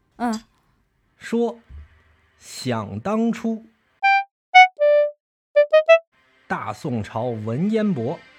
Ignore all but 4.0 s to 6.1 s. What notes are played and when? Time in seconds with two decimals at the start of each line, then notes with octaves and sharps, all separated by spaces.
4.03 G5
4.55 F#5
4.80 D5
5.56 D5
5.73 D#5
5.89 E5